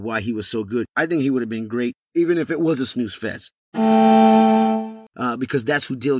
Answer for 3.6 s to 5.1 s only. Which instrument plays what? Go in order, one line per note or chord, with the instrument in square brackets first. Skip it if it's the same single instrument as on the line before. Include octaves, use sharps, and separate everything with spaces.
[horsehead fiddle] A3 G5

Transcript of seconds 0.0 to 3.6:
why he was so good. I think he would have been great even if it was a snooze fest,